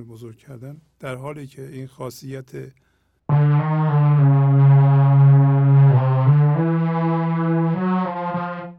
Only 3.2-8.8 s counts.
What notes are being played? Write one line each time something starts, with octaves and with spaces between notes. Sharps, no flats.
D3
D#3
D3
C#3
B2
C3
D3
E3
F#3
F3
F3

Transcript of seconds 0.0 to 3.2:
و بزرگ کردن در حالی که این خاصیت